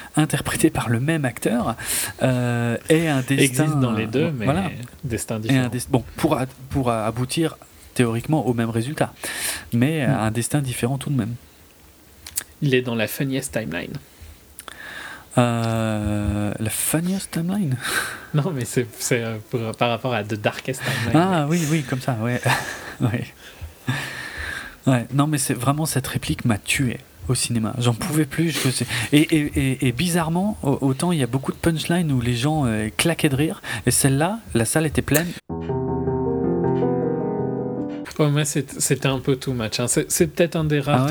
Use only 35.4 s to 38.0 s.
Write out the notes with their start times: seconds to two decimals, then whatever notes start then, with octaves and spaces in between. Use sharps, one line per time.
35.49 E2
35.69 C3
35.87 E2
36.07 C3
36.26 A#3
36.44 F3
36.64 C3
36.82 B3
37.02 D#3
37.20 G#3
37.39 C3
37.58 B3
37.77 D4